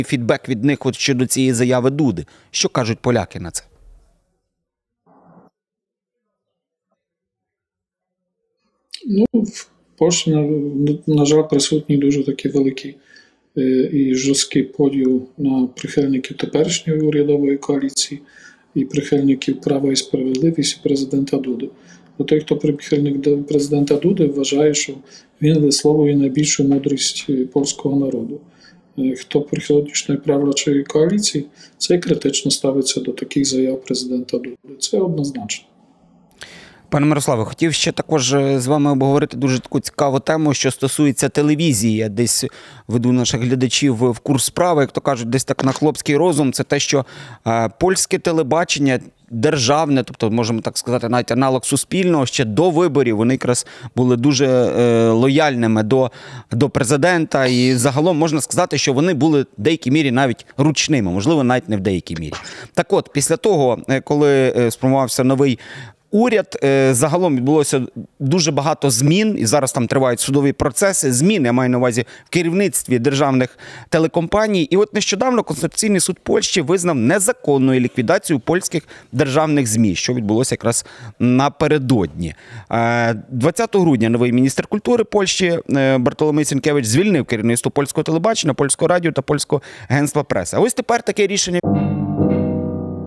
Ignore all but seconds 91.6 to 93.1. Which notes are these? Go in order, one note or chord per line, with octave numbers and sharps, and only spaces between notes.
G#1 G2 D3 G3
F#2 D#3 G3 B3